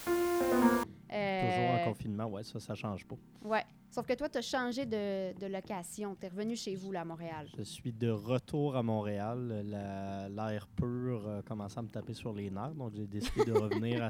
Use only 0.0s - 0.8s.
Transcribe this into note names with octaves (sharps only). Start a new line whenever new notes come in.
F4
C4
B3
A#3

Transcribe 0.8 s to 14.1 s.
Toujours Euh, en confinement, ouais, ça, ça change pas. Ouais. Sauf que toi, tu as changé de, de location. Tu es revenu chez vous, là, à Montréal. Je suis de retour à Montréal. La- L'air pur euh, commençait à me taper sur les nerfs, donc j'ai décidé de revenir à